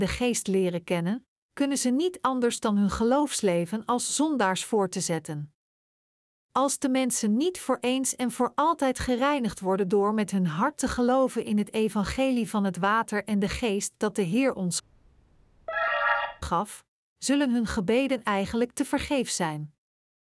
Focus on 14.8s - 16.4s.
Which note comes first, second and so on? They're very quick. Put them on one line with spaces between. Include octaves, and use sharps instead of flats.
E5 G#5 A#5 F5 D5